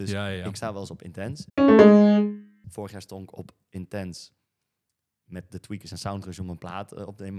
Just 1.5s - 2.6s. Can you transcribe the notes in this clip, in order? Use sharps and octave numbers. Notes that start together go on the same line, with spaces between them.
C#4
A3
G#3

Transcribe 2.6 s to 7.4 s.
Vorig jaar stond ik op Intens met de Tweakers en Soundrush om een plaat eh, op te nemen.